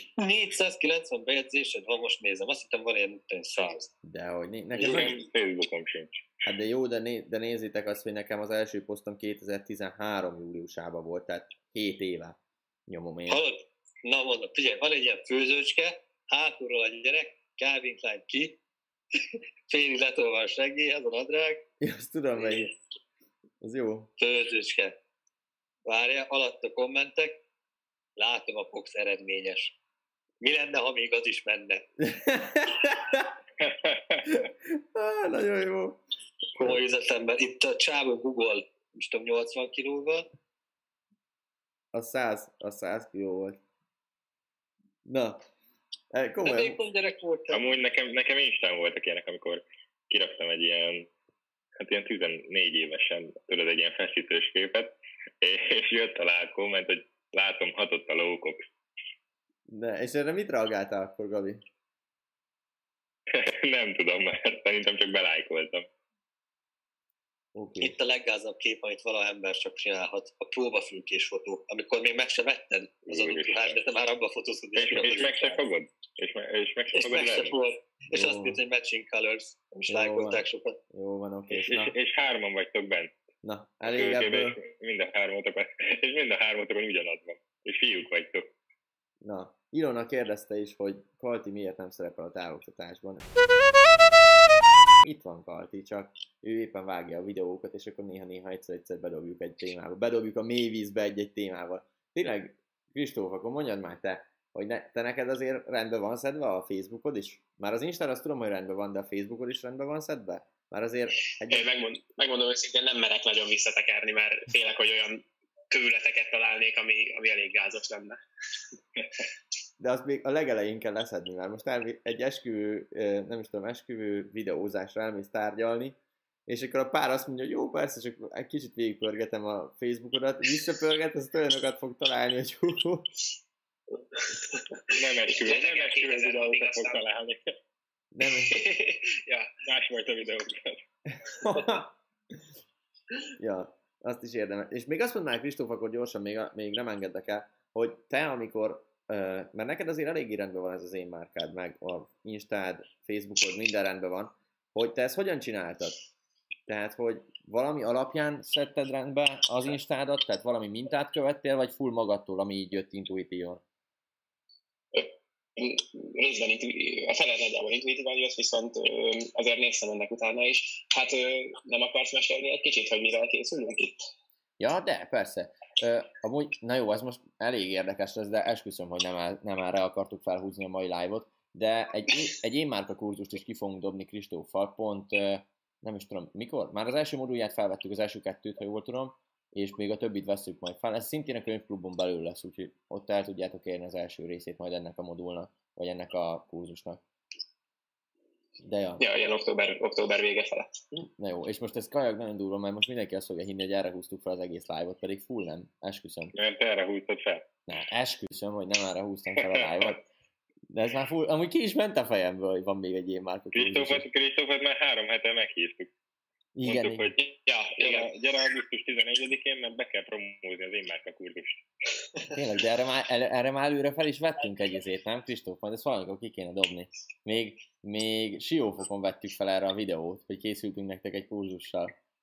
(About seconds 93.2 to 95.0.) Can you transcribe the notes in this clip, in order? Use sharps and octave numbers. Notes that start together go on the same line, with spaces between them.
B4
B4
C#5
C#5
E5
E5
E5
D#5
A#5
B5
B5